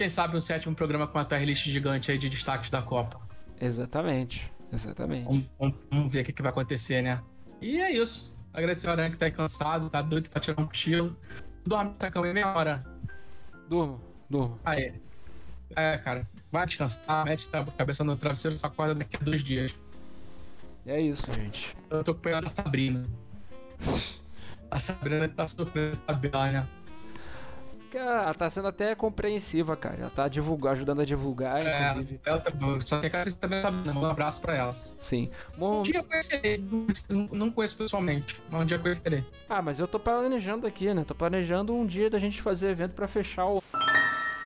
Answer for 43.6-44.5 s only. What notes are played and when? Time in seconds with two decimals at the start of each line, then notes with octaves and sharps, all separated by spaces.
43.74 E6
43.81 G7
43.88 A6
43.95 A#6